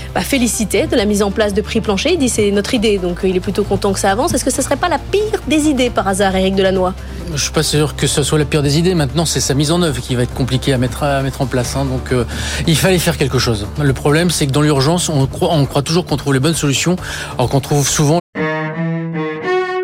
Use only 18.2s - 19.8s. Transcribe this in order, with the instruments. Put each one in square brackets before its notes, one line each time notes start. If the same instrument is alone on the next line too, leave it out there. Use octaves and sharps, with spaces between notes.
[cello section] D#3
E3
D#3
F#4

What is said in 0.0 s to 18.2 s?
bah, félicitait de la mise en place de prix plancher. Il dit c'est notre idée, donc euh, il est plutôt content que ça avance. Est-ce que ce serait pas la pire des idées par hasard, Éric Delannoy? Je suis pas sûr que ce soit la pire des idées. Maintenant, c'est sa mise en œuvre qui va être compliquée à mettre, à mettre en place. hein. Donc, euh, il fallait faire quelque chose. Le problème, c'est que dans l'urgence, on croit, on croit toujours qu'on trouve les bonnes solutions, alors qu'on trouve souvent